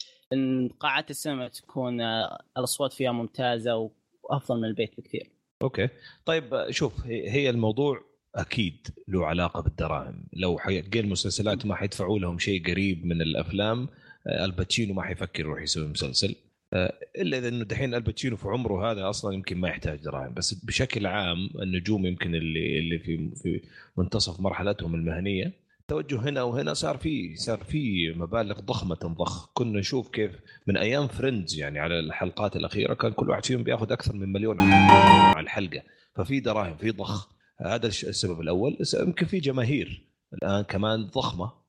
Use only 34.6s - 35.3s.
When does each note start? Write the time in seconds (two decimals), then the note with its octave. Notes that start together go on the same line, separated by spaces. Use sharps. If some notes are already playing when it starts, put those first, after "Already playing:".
Already playing: G2 G#5
34.71 G5
34.89 G3 A#5
35.07 A#5